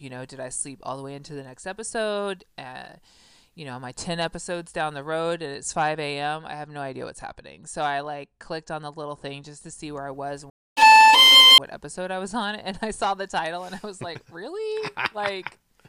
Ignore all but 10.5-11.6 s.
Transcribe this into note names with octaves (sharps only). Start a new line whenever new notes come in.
A5
C6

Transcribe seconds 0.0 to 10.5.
You know, did I sleep all the way into the next episode? Uh, you know, I 10 episodes down the road and it's 5 a.m.? I have no idea what's happening. So I like clicked on the little thing just to see where I was and